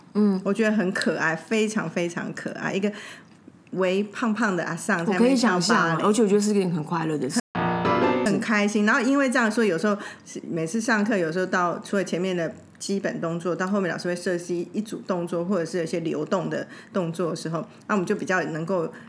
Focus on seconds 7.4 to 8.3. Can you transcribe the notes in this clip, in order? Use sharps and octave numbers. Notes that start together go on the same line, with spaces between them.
A#1 F2
G2 B2 F4 D5 B5 E6
B2 F#3 C4 D4 A5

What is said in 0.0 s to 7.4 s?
嗯，我觉得很可爱，非常非常可爱，一个微胖胖的阿尚我可以想而且我觉得是一件很快乐的事。